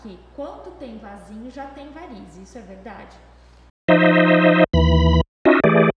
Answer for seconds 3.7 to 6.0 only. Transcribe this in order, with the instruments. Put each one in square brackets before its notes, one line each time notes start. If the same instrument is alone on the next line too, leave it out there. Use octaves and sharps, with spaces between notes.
[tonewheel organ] F3 D#4 C5 D#5 E5
D#2 E3 B5
C#4 D#4 F4 F#4 D#5 E5
E3 A3 G4 G#4 D5